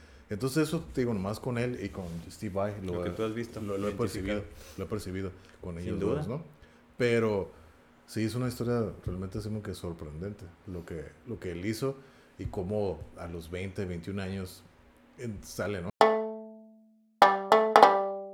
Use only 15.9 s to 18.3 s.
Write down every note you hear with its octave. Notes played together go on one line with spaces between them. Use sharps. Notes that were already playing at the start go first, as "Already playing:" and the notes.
A3
G3
A3
A3
G3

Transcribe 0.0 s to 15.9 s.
Entonces eso, te digo, nomás con él y con Steve Vai Lo que he- tú has visto, Lo, lo he percibido, lo he percibido con Sin ellos duda. dos, ¿no? Pero sí, es una historia realmente así como que sorprendente lo que, lo que él hizo y cómo a los 20, 21 años sale, ¿no?